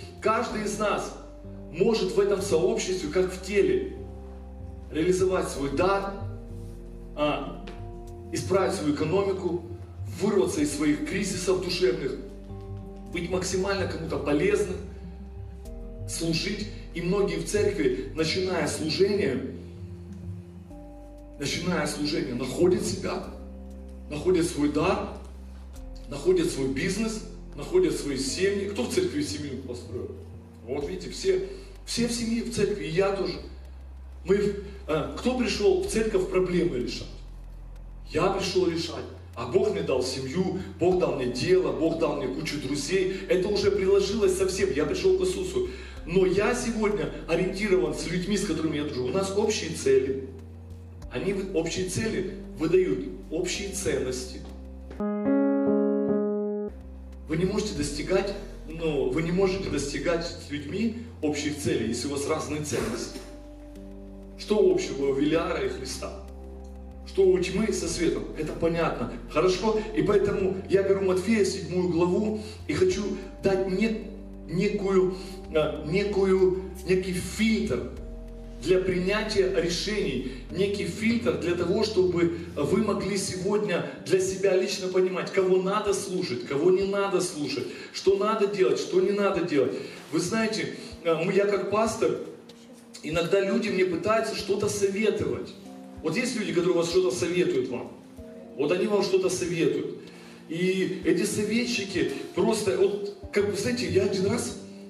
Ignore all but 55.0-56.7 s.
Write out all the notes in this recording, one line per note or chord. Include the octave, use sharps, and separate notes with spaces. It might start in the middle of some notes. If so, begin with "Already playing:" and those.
Already playing: G#3 G#4
C#4
G#3
G#3